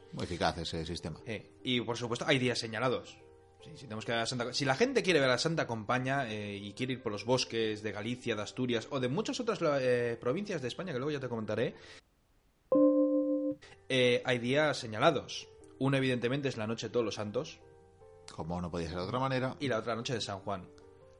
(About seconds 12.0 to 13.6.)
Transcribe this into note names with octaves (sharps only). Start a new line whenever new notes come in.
D4 C5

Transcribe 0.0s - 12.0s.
Muy eficaz ese sistema. Eh, y por supuesto, hay días señalados. Sí, si, tenemos que a Santa- si la gente quiere ver a la Santa Compañía eh, y quiere ir por los bosques de Galicia, de Asturias o de muchas otras eh, provincias de España, que luego ya te comentaré,